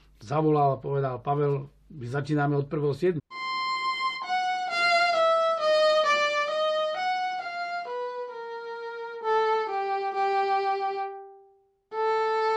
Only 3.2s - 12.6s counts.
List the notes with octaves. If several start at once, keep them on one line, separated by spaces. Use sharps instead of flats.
C6
F#5
F5
E5
D#5
D5
D#5
F#5
F5
B4
A#4
A4
G4
G4
A4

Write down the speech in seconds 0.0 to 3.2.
zavolal a povedal, Pavel, my začíname od 1.7.